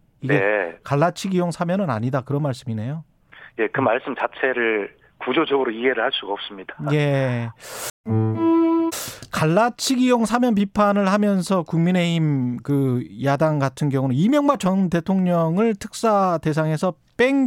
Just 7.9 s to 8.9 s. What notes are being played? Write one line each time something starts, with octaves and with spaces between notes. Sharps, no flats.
A2
E4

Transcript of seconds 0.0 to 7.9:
이게 네. 갈라치기용 사면은 아니다 그런 말씀이네요. 예, 그 말씀 자체를 구조적으로 이해를 할 수가 없습니다. 예.